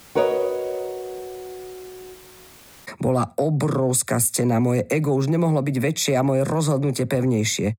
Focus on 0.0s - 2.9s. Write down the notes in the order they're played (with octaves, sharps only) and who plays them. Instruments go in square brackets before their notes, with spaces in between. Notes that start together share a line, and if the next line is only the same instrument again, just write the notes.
[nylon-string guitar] F#4 A#4 B4 C#5 D#5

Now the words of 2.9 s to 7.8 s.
bola obrovská stena. Moje ego už nemohlo byť väčšie a moje rozhodnutie pevnejšie.